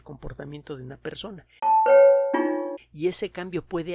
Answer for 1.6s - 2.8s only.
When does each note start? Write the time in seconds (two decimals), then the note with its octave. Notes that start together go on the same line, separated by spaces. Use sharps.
1.62 A5
1.86 B4 C#5 G5
2.34 D4 D#4 F4 G#4